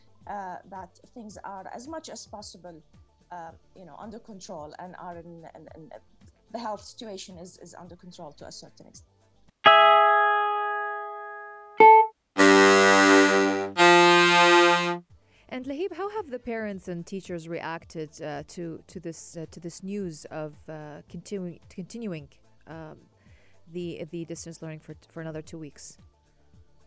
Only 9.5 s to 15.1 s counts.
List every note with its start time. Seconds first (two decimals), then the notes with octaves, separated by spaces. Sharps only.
9.66 G#4 E5 E6
11.80 A4
12.37 G2
13.77 F3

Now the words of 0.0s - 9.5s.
uh, that things are as much as possible uh, you know under control and are in, in, in the health situation is, is under control to a certain extent